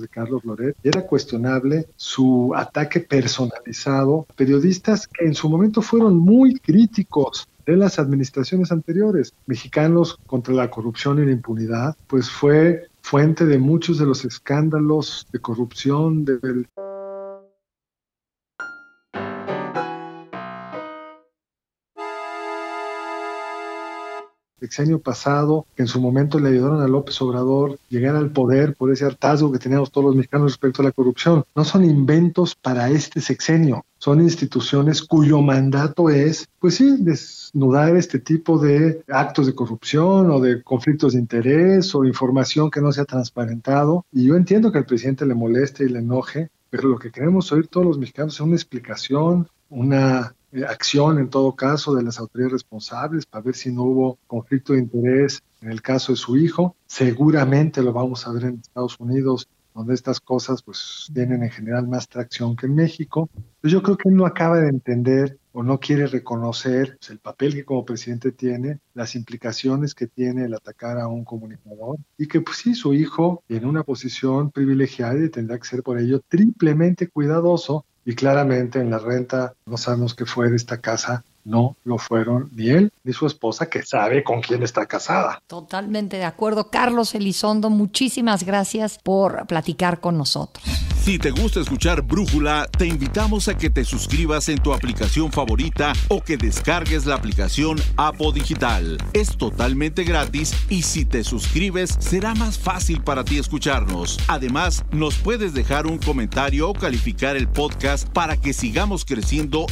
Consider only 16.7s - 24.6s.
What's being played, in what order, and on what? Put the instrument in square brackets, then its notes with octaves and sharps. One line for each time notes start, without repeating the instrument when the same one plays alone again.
[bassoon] G3
[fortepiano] F6
G#1 G3 B3
D3 F#3 B3 D4 D#4 G4
E3 F#4 B4 G#5 E6
B1
D#4 B4
[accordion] E4 G#4 F5 A5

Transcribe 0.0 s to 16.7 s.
de Carlos Loret, era cuestionable su ataque personalizado periodistas que en su momento fueron muy críticos de las administraciones anteriores. Mexicanos contra la corrupción y la impunidad, pues fue fuente de muchos de los escándalos de corrupción del